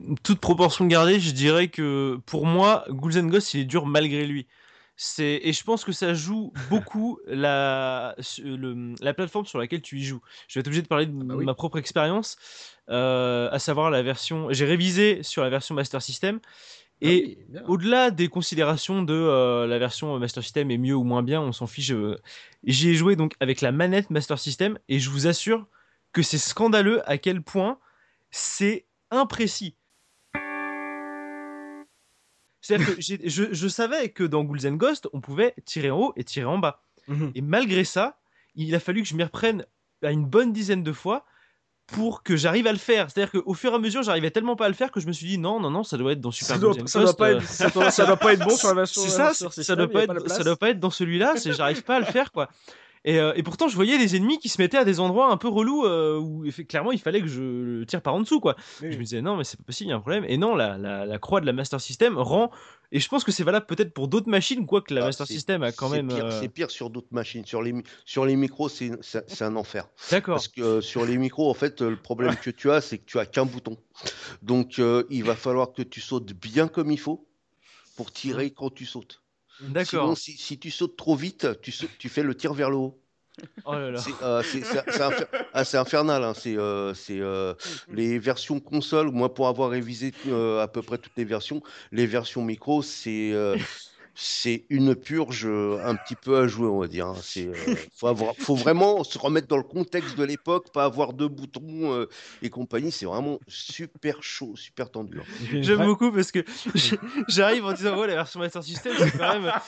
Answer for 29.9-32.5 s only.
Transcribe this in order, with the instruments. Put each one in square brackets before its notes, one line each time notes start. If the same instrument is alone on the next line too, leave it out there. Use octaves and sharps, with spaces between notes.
[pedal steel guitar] D4 G4 C#5 D5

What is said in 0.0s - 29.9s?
toute proportion gardée, je dirais que pour moi, Ghouls and Ghosts, il est dur malgré lui. C'est et je pense que ça joue beaucoup la le- la plateforme sur laquelle tu y joues. Je vais être obligé de parler de bah oui. ma propre expérience, euh, à savoir la version. J'ai révisé sur la version Master System et au-delà des considérations de euh, la version Master System est mieux ou moins bien, on s'en fiche. euh, J'y ai joué donc avec la manette Master System et je vous assure que c'est scandaleux à quel point c'est imprécis.